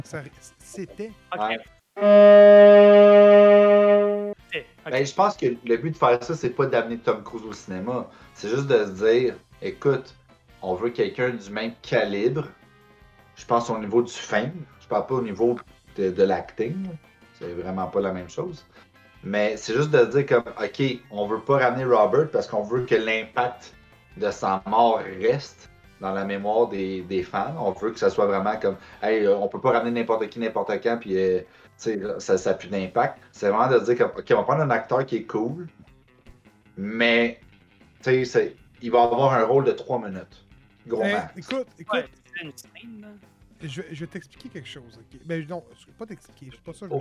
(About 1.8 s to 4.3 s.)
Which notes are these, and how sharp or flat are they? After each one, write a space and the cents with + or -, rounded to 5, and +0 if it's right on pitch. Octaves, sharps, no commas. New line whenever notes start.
G#3 -20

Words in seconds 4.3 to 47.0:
Ok. Ben, je pense que le but de faire ça, c'est pas d'amener Tom Cruise au cinéma. C'est juste de se dire, écoute, on veut quelqu'un du même calibre. Je pense au niveau du fame. Je parle pas au niveau de, de l'acting. C'est vraiment pas la même chose. Mais c'est juste de dire comme, ok, on veut pas ramener Robert parce qu'on veut que l'impact de sa mort reste dans la mémoire des, des fans. On veut que ça soit vraiment comme, hey, euh, on peut pas ramener n'importe qui, n'importe quand, puis euh, tu sais, ça n'a plus d'impact. C'est vraiment de dire que, OK, on va prendre un acteur qui est cool, mais tu sais, c'est- il va avoir un rôle de 3 minutes. Gros Eh, max. écoute, écoute, Ouais, c'est une scène, là. je, vais- je vais t'expliquer quelque chose. ok? Ben non, je vais pas t'expliquer, c'est pas ça que je Oh.